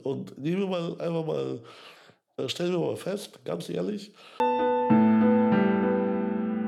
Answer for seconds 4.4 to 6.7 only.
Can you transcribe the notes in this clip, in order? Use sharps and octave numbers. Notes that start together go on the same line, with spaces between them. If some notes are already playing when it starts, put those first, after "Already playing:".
Already playing: B3 A5
B3
A2
B3
G3
B3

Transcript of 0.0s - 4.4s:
Und nehmen wir mal einfach mal, äh, stellen wir mal fest, ganz ehrlich,